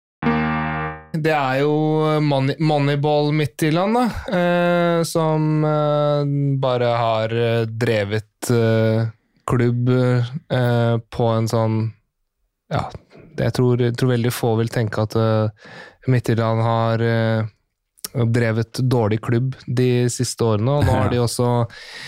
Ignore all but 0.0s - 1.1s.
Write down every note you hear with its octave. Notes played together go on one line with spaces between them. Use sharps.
D#2 A#3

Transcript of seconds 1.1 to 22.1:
Det er jo money, Moneyball Midtjylland, da. Eh, som eh, bare har eh, drevet eh, klubb eh, på en sånn Ja, jeg tror, jeg tror veldig få vil tenke at eh, Midtjylland har drevet dårlig klubb de siste årene, og nå har de også